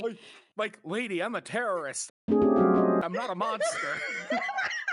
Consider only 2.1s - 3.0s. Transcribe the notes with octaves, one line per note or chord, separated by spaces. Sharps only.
A3 C4 D4 G#4
C4 C#4 F4 G4 G#4
F#3 G3 F#4 F5
C#4 C5 D#5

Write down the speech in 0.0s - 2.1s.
Like, like, lady, I'm a terrorist.